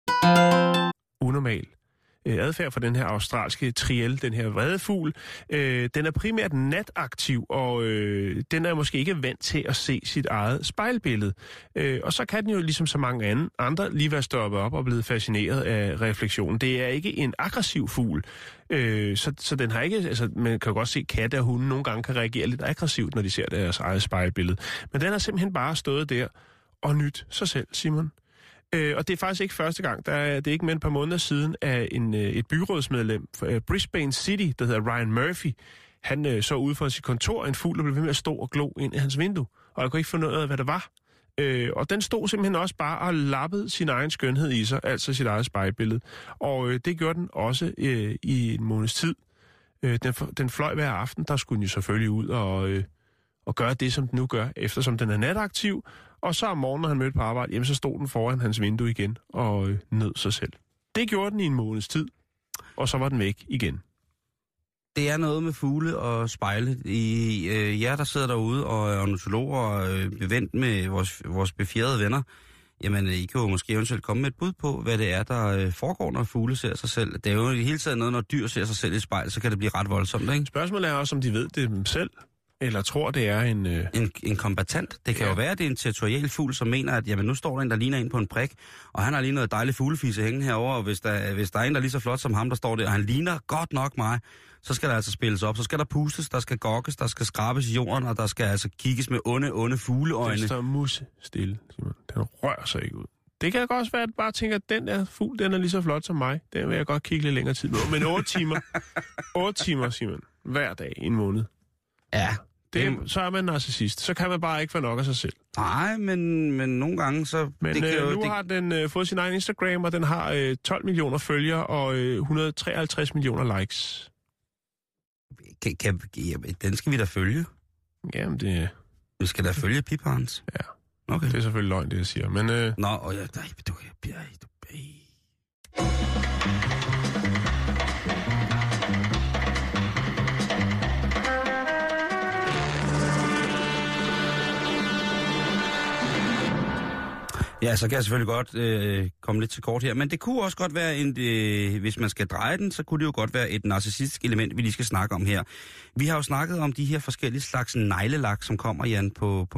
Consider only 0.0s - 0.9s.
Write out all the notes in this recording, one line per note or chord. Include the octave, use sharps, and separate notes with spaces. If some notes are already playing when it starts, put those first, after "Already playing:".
B4
F3
F5
C4
A5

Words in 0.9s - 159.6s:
unormalt øh, adfærd for den her australske triel, den her vredefugl. Øh, den er primært nataktiv, og øh, den er måske ikke vant til at se sit eget spejlbillede. Øh, og så kan den jo ligesom så mange andre, andre lige være stoppet op og blevet fascineret af refleksionen. Det er ikke en aggressiv fugl, øh, så, så den har ikke, altså man kan jo godt se, at katte og hunde nogle gange kan reagere lidt aggressivt, når de ser deres eget spejlbillede. Men den har simpelthen bare stået der og nyt sig selv, Simon. Øh, og det er faktisk ikke første gang. Der er, det er ikke mere et par måneder siden, at en, øh, et byrådsmedlem fra øh, Brisbane City, der hedder Ryan Murphy, han øh, så ude fra sit kontor en fugl, der blev ved med at stå og glo ind i hans vindue. Og jeg kunne ikke finde ud af, hvad det var. Øh, og den stod simpelthen også bare og lappede sin egen skønhed i sig, altså sit eget spejlbillede. Og øh, det gjorde den også øh, i en måneds tid. Øh, den, den fløj hver aften, der skulle den jo selvfølgelig ud og, øh, og gøre det, som den nu gør, eftersom den er nataktiv. Og så om morgenen, når han mødte på arbejde, jamen, så stod den foran hans vindue igen og øh, nød sig selv. Det gjorde den i en måneds tid, og så var den væk igen. Det er noget med fugle og spejle. I øh, jer, der sidder derude og er ornitologer og øh, bevendt med vores, vores befjerdede venner, jamen I kan jo måske eventuelt komme med et bud på, hvad det er, der øh, foregår, når fugle ser sig selv. Det er jo i hele tiden noget, når dyr ser sig selv i spejl, så kan det blive ret voldsomt, ikke? Spørgsmålet er også, om de ved det selv, eller tror, det er en... Øh... En, en kombatant. Det kan ja. jo være, at det er en territorial fugl, som mener, at jamen, nu står der en, der ligner en på en prik, og han har lige noget dejligt fuglefise hængende herover, og hvis der, hvis der er en, der er lige så flot som ham, der står der, og han ligner godt nok mig, så skal der altså spilles op. Så skal der pustes, der skal gokkes, der skal skrabes i jorden, og der skal altså kigges med onde, onde fugleøjne. Den står musse stille, Simon. Den rører sig ikke ud. Det kan også være, at bare tænker, at den der fugl, den er lige så flot som mig. Den vil jeg godt kigge lidt længere tid på. Men 8 timer, 8 timer, Simon, hver dag i en måned. Ja, det, så er man narcissist. Så kan man bare ikke få nok af sig selv. Nej, men, men nogle gange så... Men det kan øh, jo, nu det... har den øh, fået sin egen Instagram, og den har øh, 12 millioner følgere og øh, 153 millioner likes. Kan, kan, jamen, den skal vi da følge. Jamen, det... Vi skal da følge Piphans. Ja. Okay. Det er selvfølgelig løgn, det jeg siger, men... Øh... Nå, og ja, nej, du, du, du, du, Ja, så kan jeg selvfølgelig godt øh, komme lidt til kort her, men det kunne også godt være, en, øh, hvis man skal dreje den, så kunne det jo godt være et narcissistisk element, vi lige skal snakke om her. Vi har jo snakket om de her forskellige slags neglelak, som kommer, Jan, på, på